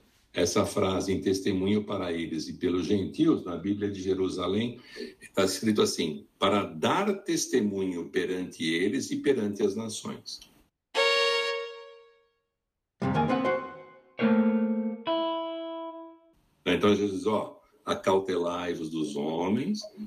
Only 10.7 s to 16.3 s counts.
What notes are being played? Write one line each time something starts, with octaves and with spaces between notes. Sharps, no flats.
A#4 C#5
F2 C3 G3
E2 D#3 A#3 G#5
B3 C4 B4 F#5
F#4 C5
A3 A#3 C#4 A#4 C5 C#5
E4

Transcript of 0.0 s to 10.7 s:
Essa frase, em testemunho para eles e pelos gentios, na Bíblia de Jerusalém, está escrito assim: para dar testemunho perante eles e perante as nações.